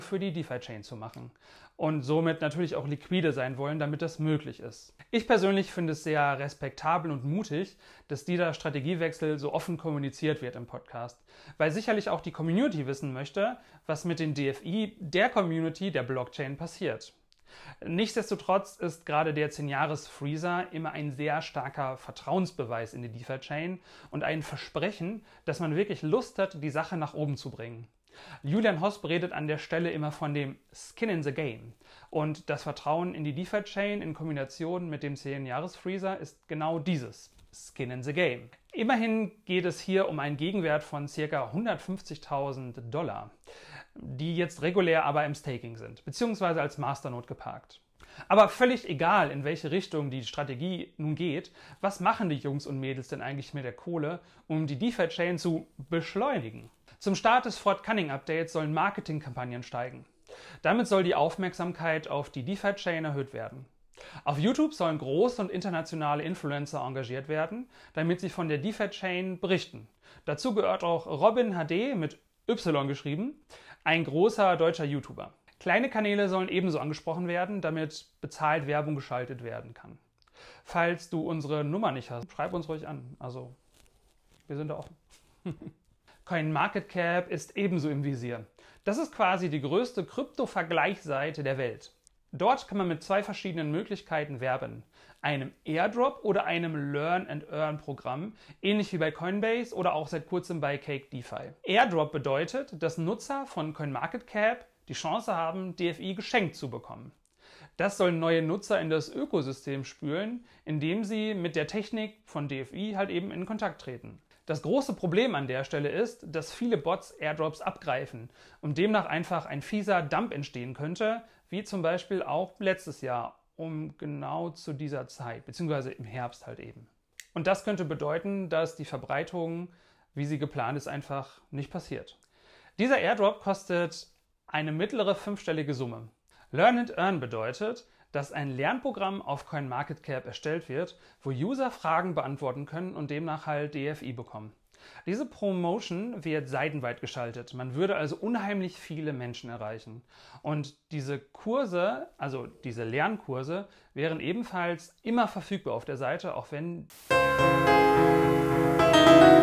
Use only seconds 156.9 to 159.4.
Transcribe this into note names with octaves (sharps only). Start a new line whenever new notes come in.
C#2 C5
C#3 E3 C5
C#2 G#4
C#3 E3
C#2
C#3 E3
C#2 E4
D#4
C#3 E3 E4
F#4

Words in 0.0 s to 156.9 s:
für die DeFi-Chain zu machen. Und somit natürlich auch liquide sein wollen, damit das möglich ist. Ich persönlich finde es sehr respektabel und mutig, dass dieser Strategiewechsel so offen kommuniziert wird im Podcast. Weil sicherlich auch die Community wissen möchte, was mit den DFI der Community der Blockchain passiert. Nichtsdestotrotz ist gerade der 10-Jahres-Freezer immer ein sehr starker Vertrauensbeweis in die DeFi-Chain und ein Versprechen, dass man wirklich Lust hat, die Sache nach oben zu bringen. Julian Hosp redet an der Stelle immer von dem Skin in the Game. Und das Vertrauen in die DeFi-Chain in Kombination mit dem 10-Jahres-Freezer ist genau dieses. Skin in the Game. Immerhin geht es hier um einen Gegenwert von ca. 150.000 Dollar, die jetzt regulär aber im Staking sind, beziehungsweise als Masternode geparkt. Aber völlig egal, in welche Richtung die Strategie nun geht, was machen die Jungs und Mädels denn eigentlich mit der Kohle, um die DeFi-Chain zu beschleunigen? Zum Start des Fort Cunning Updates sollen Marketingkampagnen steigen. Damit soll die Aufmerksamkeit auf die DeFi-Chain erhöht werden. Auf YouTube sollen große und internationale Influencer engagiert werden, damit sie von der DeFi-Chain berichten. Dazu gehört auch Robin HD mit Y geschrieben, ein großer deutscher YouTuber. Kleine Kanäle sollen ebenso angesprochen werden, damit bezahlt Werbung geschaltet werden kann. Falls du unsere Nummer nicht hast, schreib uns ruhig an. Also, wir sind da offen. CoinMarketCap ist ebenso im Visier. Das ist quasi die größte Krypto-Vergleichsseite der Welt. Dort kann man mit zwei verschiedenen Möglichkeiten werben. Einem Airdrop oder einem Learn and Earn Programm, ähnlich wie bei Coinbase oder auch seit kurzem bei Cake DeFi. Airdrop bedeutet, dass Nutzer von CoinMarketCap die Chance haben, DFI geschenkt zu bekommen. Das soll neue Nutzer in das Ökosystem spülen, indem sie mit der Technik von DFI halt eben in Kontakt treten. Das große Problem an der Stelle ist, dass viele Bots Airdrops abgreifen und demnach einfach ein fieser Dump entstehen könnte, wie zum Beispiel auch letztes Jahr um genau zu dieser Zeit, beziehungsweise im Herbst halt eben. Und das könnte bedeuten, dass die Verbreitung, wie sie geplant ist, einfach nicht passiert. Dieser Airdrop kostet eine mittlere fünfstellige Summe. Learn and Earn bedeutet, dass ein Lernprogramm auf CoinMarketCap erstellt wird, wo User Fragen beantworten können und demnach halt DFI bekommen. Diese Promotion wird seitenweit geschaltet. Man würde also unheimlich viele Menschen erreichen. Und diese Kurse, also diese Lernkurse, wären ebenfalls immer verfügbar auf der Seite, auch wenn